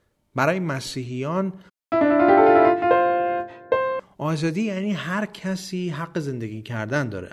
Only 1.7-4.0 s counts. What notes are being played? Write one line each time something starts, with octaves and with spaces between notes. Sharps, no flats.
E4
D4
E4
F4
G4
A4
F4
E4
F4
F4
C5
C5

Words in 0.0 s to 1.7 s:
برای مسیحیان